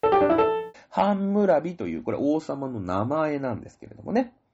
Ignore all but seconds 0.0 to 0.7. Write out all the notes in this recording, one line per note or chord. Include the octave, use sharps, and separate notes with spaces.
A4
G4
D4
E4
A4